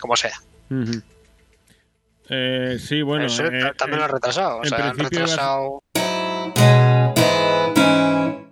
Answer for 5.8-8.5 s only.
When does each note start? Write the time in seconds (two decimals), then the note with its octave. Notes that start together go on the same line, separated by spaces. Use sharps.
5.95 G#2 F#3 E4
6.56 B2 G#3 C#4
7.16 G#2 E3 G#3 B3 E4
7.76 G#2 E3 C#4 E4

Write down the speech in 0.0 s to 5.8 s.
Como sea. Eh, sí, bueno. Eso eh, ta- también lo han retrasado. O en sea, han principio iba a- retrasado.